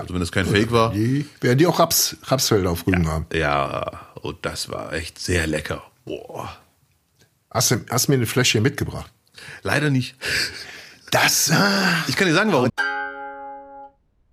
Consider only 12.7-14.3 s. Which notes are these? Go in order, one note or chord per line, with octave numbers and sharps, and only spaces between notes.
C#4 G#4 F#6 G6